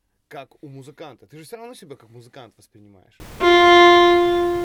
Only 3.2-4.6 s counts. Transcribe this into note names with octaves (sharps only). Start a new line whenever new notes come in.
F4